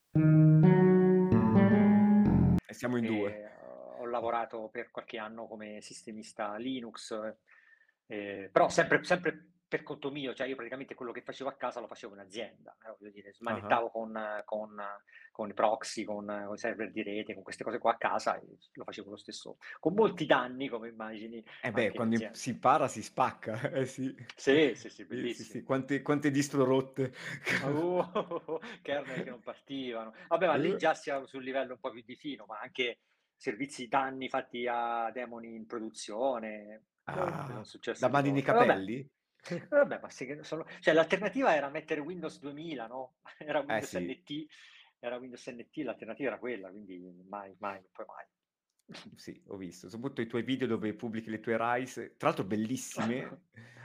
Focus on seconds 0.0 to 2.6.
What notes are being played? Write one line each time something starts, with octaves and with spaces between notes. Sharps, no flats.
D#3
F#3
A2
G3
G#3
F1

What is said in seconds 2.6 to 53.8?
E siamo in e due. Ho lavorato per qualche anno come sistemista Linux, eh, però sempre, sempre per conto mio, cioè io praticamente quello che facevo a casa lo facevo in azienda, eh, voglio dire, smanettavo Ah-ah. con, con, con i proxy, con, con i server di rete, con queste cose qua a casa e lo facevo lo stesso, con molti danni, come immagini, Eh beh, quando si impara si spacca, eh sì. Sì, sì, sì, Sì, sì, sì, bellissimo. quante quante distro rotte. Uh, kernel che non partivano. Vabbè, ma lì già siamo sul livello un po' più di fino, ma anche servizi danni fatti a demoni in produzione, Ah, da mani nei cose. Vabbè, capelli? Vabbè, ma che sono cioè l'alternativa era mettere Windows 2000, no, era Eh Windows sì. NT era Windows NT, l'alternativa era quella, quindi mai, mai, poi mai. Sì, ho visto, soprattutto i tuoi video dove pubblichi le tue RISE, tra l'altro bellissime.